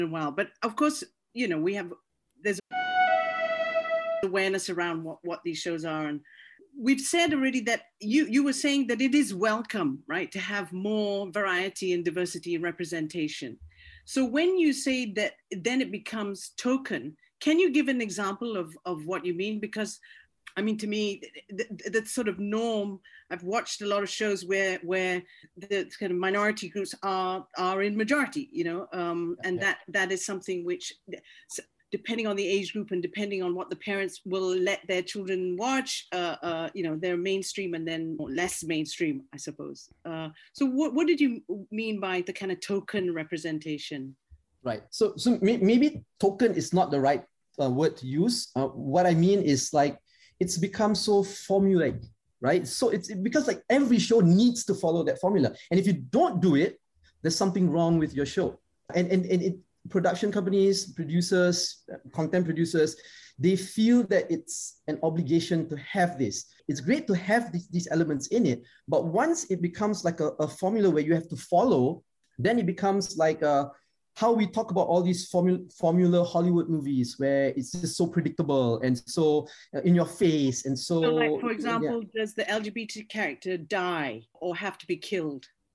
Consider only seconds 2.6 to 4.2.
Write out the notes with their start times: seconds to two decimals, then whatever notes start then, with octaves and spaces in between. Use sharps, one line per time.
2.73 F#5
3.07 E5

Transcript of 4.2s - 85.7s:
awareness around what what these shows are, and we've said already that you you were saying that it is welcome, right, to have more variety and diversity and representation. So when you say that, then it becomes token. Can you give an example of, of what you mean? Because I mean, to me, that sort of norm. I've watched a lot of shows where where the kind of minority groups are are in majority, you know, um, and that that is something which, depending on the age group and depending on what the parents will let their children watch, uh, uh, you know, they're mainstream and then less mainstream, I suppose. Uh, so, what what did you mean by the kind of token representation? Right. So, so maybe token is not the right uh, word to use. Uh, what I mean is like it's become so formulaic, right? So it's because like every show needs to follow that formula. And if you don't do it, there's something wrong with your show. And, and, and it, production companies, producers, content producers, they feel that it's an obligation to have this. It's great to have these, these elements in it, but once it becomes like a, a formula where you have to follow, then it becomes like a, how we talk about all these formula, formula Hollywood movies where it's just so predictable and so uh, in your face and so. so like for example, yeah. does the LGBT character die or have to be killed?